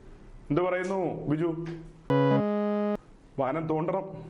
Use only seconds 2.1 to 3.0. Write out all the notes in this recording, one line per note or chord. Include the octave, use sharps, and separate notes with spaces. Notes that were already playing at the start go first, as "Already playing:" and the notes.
Already playing: C#3 B4
G#3